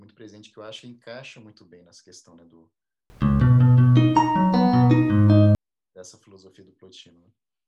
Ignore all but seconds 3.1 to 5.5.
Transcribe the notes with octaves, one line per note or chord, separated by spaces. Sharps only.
C#2
B2
B2
B2
D#4
D#4 A#5
F#3
B3
B2
D#4
G#2
D#4